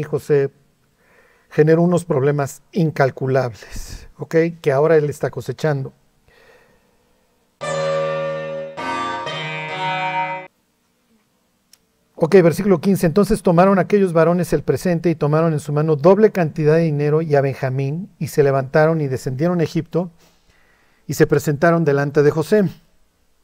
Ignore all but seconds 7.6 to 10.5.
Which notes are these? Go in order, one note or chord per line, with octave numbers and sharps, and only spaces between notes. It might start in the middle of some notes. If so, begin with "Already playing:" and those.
D#2 D5
F2 A#2 D#4
F#2 D#3 D#5
D#3 F#3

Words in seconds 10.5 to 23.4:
Ok, versículo 15. Entonces tomaron aquellos varones el presente y tomaron en su mano doble cantidad de dinero y a Benjamín y se levantaron y descendieron a Egipto y se presentaron delante de José.